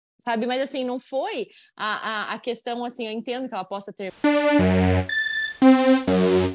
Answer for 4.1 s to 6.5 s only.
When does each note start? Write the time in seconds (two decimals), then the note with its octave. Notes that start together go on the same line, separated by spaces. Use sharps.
4.24 D4
4.59 F#2
5.09 A6
5.62 C4
6.07 F#2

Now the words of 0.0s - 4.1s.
Sabe? Mas assim, não foi a, a, a, questão assim, eu entendo que ela possa ter